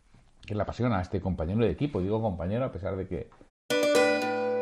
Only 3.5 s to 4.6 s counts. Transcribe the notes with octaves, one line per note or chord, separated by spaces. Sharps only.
D4 B4
D5
A2 B4
A2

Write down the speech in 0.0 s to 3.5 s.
que le apasiona a este compañero de equipo, digo compañero a pesar de que,